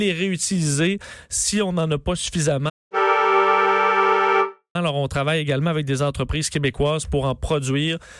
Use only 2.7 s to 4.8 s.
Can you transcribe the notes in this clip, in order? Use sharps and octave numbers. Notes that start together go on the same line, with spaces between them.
G3 G4 A4 A#4